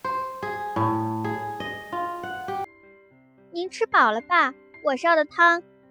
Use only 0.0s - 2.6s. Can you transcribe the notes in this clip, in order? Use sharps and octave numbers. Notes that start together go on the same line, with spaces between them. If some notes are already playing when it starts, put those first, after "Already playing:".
C5
G#4
A2
G#4
D#5
F4
F#5
G4